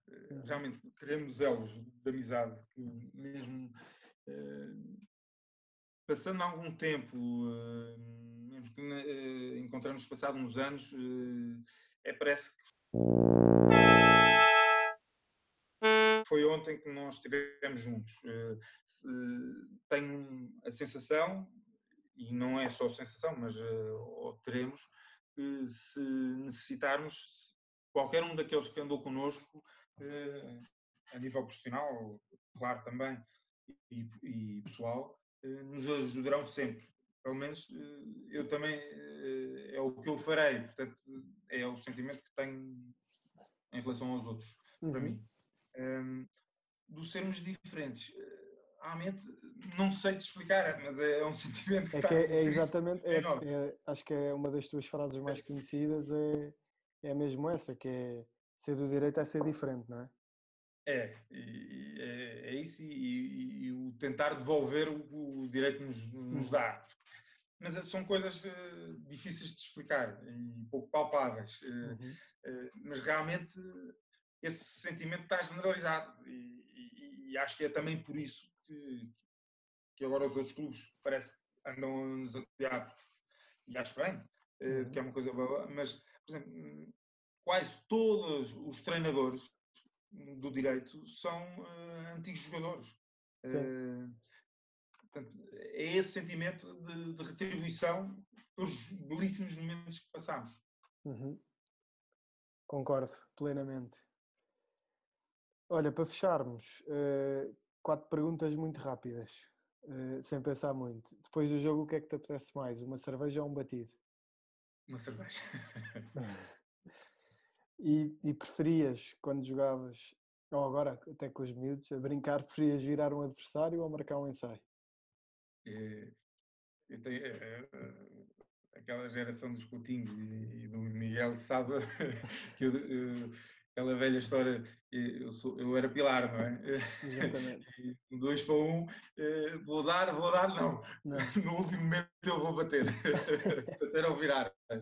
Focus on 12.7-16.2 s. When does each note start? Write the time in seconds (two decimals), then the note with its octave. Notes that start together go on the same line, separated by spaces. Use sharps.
12.94 A#1
13.71 A4 E5 G#5
15.84 A3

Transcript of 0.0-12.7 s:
Uhum. Realmente queremos elos de amizade que mesmo passando algum tempo, eh, mesmo que eh, encontramos passado uns anos, eh, é, parece que